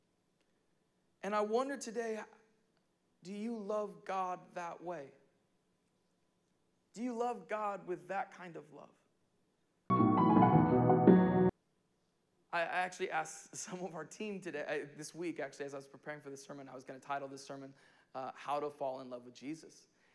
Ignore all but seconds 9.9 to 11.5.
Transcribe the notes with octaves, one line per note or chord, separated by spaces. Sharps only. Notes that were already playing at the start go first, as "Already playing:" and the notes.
Already playing: B1 C#6
A2
E3 B5
G#5
B1
F#5
E2
B2
B2 F#5
F#3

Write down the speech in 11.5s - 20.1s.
I actually asked some of our team today, this week, actually, as I was preparing for this sermon, I was going to title this sermon, uh, How to Fall in Love with Jesus.